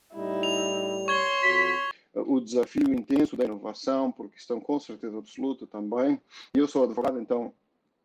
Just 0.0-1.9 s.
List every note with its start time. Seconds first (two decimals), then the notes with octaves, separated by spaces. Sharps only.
0.15 A2 G3 D#4 E4
0.43 F7
1.08 C#5 C6 C#6 G#6 G7
1.43 F2 F#4 B6